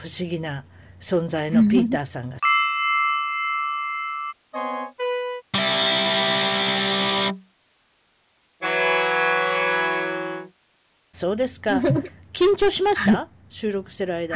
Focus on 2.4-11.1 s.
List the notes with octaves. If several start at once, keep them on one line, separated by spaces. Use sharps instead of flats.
D6 E6 C7
B3 C4 C#5 D#5 G#5 C6
B4
G3 E4
E3 F#3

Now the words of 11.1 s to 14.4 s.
そうですか。緊張しました？収録してる間。